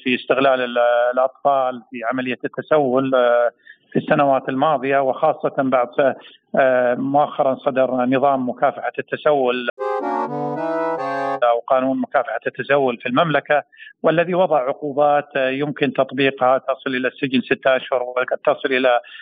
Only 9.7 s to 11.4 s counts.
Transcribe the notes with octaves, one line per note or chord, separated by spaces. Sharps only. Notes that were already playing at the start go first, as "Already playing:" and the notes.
G4 G#4 C5
A#3 C#4 D4 F#4 A#4
D3 B3
E3 D#4 B4 E5
C#3 G#4 C5 C#5 G5 A5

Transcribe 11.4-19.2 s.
أو قانون مكافحة التسول في المملكة والذي وضع عقوبات آه، يمكن تطبيقها تصل إلى السجن ستة أشهر وقد تصل إلى